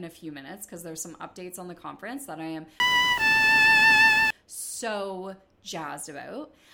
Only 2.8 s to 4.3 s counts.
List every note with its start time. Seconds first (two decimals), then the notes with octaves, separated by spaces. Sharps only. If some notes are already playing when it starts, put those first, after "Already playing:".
Already playing: B5
3.20 A5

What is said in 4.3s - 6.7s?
so jazzed about.